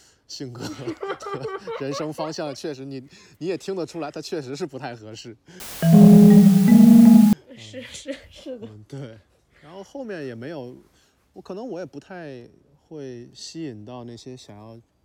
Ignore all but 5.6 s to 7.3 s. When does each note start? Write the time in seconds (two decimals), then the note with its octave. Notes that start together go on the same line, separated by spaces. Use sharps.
5.83 E3
5.93 F3 G#3
6.30 G3
6.68 G#3 A#3
7.05 G#3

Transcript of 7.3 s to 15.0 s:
是是是的，嗯，对。然后后面也没有，我可能我也不太会吸引到那些想要